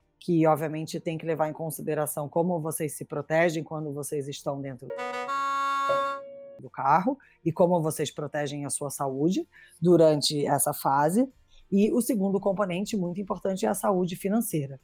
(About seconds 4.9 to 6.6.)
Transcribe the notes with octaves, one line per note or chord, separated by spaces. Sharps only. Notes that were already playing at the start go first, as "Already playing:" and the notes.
Already playing: A#4 C#5
B3
B3
C#4
C#5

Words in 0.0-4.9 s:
que obviamente tem que levar em consideração como vocês se protegem quando vocês estão dentro